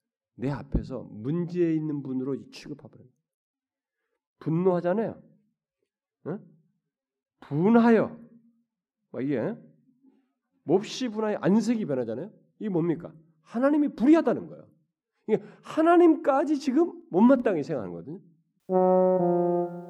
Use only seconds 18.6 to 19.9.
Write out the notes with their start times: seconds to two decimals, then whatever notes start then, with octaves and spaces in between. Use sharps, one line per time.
18.71 F#3
19.19 F3